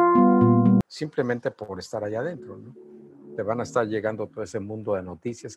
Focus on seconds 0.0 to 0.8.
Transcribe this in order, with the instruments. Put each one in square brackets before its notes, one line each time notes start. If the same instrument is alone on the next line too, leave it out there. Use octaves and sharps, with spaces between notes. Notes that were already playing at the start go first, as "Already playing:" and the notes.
Already playing: [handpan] F4
G3 B3
A#2
G3